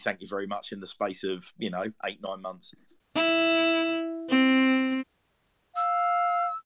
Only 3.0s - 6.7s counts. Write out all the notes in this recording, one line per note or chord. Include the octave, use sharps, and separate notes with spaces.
E4
C4
F5 E6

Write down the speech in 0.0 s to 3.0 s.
Thank you very much in the space of you know eight nine months.